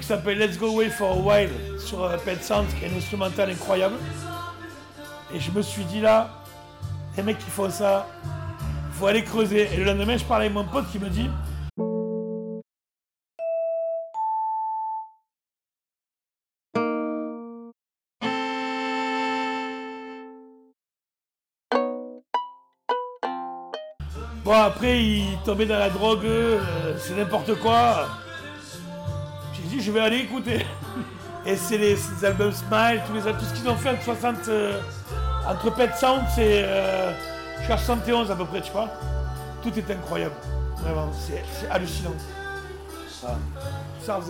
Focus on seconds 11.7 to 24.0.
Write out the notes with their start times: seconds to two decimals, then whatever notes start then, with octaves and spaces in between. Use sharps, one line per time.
11.77 F3 A3 A4 C#5
13.39 E5
14.14 A5
16.75 A#3 D#4
18.21 C4 A4
21.72 B3 D#4 C#5
22.34 B5
22.89 B4 B5
23.23 F3 C4
23.74 D#5